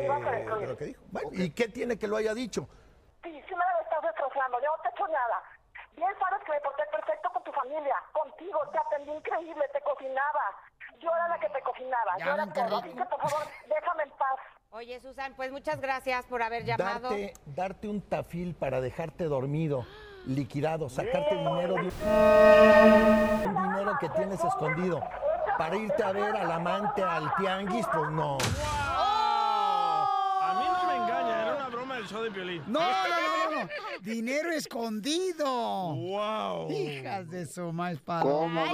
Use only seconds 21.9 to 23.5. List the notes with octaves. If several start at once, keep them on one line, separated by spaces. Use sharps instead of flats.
A3 D#5